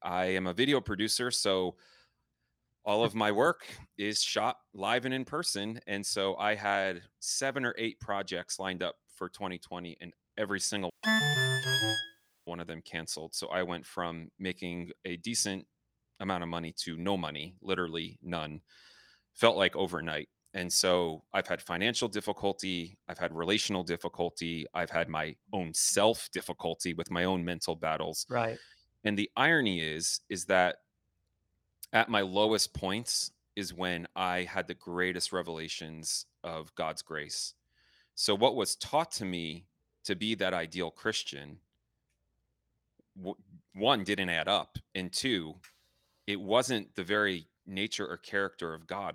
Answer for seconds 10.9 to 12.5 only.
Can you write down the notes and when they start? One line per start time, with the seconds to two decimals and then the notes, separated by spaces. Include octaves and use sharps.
11.05 A3 A6
11.20 D3
11.35 C3
11.65 C3 G#6
11.81 A2